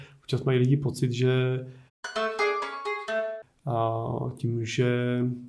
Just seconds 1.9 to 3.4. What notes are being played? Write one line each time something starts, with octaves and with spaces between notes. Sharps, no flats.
F#6
A3 E6
D4 G#4 D6
C#4 C#6
G#4
A3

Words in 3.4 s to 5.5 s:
a tím, že